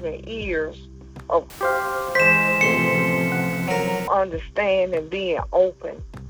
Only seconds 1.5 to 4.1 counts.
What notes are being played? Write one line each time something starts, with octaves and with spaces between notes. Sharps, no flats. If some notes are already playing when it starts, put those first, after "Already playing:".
G4 C5 F5
E3 G#3 C5 B6 E7
A1 C3 F3 C6 C#7
F#5
F#3 A#4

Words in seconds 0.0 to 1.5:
and ears of